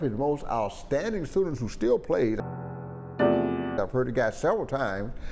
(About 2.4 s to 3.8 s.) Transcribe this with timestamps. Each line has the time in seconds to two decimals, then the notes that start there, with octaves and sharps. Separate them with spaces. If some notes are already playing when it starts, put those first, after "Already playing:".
Already playing: F1 E2
3.19 E2 C3 F3 A3 D5